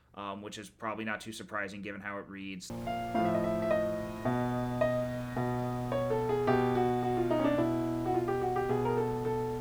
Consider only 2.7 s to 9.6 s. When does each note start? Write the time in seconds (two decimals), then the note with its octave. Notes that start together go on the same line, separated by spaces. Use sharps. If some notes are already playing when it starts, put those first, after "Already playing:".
Already playing: A#2 F3
2.87 F5
3.14 A2 F3 F5
3.25 E5
3.35 D#5
3.44 E5
3.62 E5
3.71 D#5
4.25 B2
4.81 D#5
5.36 B2
5.92 C#5
6.10 A4
6.29 G#4
6.47 B2 G4
6.75 F#4
7.03 F#4
7.17 F4
7.31 D#4
7.39 C#4
7.44 D4
7.58 B2 E4
8.06 F#4
8.14 F4
8.28 G4
8.41 F#4
8.56 G4
8.69 B2 G#4
8.85 A#4
8.97 A4
9.25 A4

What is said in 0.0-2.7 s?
Um, which is probably not too surprising given how it reads.